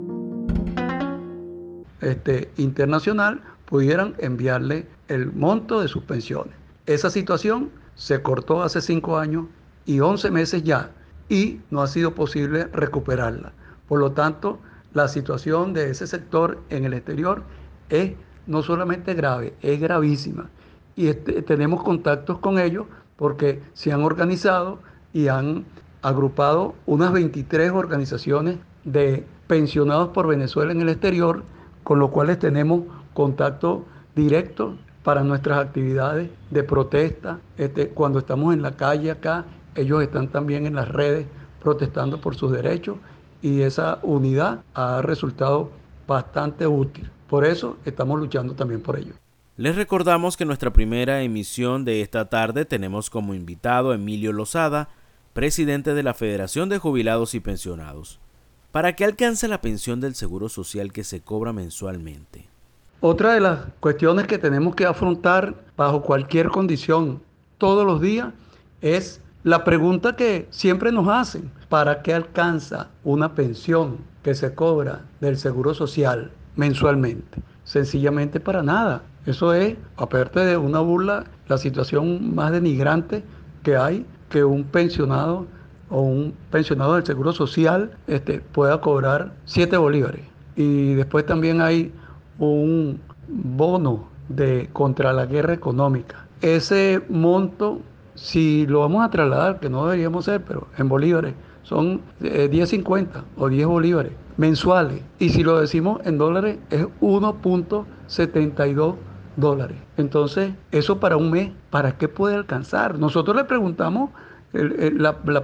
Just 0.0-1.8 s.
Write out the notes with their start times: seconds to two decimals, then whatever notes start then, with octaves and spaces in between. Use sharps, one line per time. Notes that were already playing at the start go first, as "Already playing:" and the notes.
Already playing: G#2 F3 G3 D#4
0.09 A#3
0.32 A#3
0.49 G3
0.55 F2 G#3
0.67 A3
0.77 F2 B3
0.89 C4
1.00 C#4